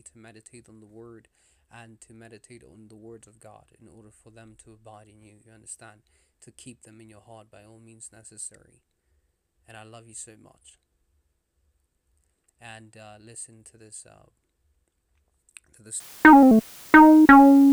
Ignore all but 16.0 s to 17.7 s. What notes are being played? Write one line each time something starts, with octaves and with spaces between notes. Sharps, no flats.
D#4
C#4
C4
A3
D#4
C#4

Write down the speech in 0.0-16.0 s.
to meditate on the word and to meditate on the words of God in order for them to abide in you. You understand? To keep them in your heart by all means necessary. And I love you so much. And uh, listen to this uh, to this